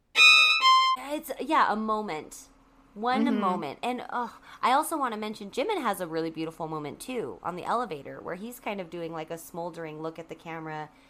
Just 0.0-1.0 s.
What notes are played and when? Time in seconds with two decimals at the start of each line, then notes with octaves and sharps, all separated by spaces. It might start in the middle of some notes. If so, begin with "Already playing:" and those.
0.16 D#6 E6
0.62 C6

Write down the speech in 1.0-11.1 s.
I- it's yeah, a moment. One Mm-hmm. moment. And oh, I also want to mention Jimin has a really beautiful moment too on the elevator where he's kind of doing like a smoldering look at the camera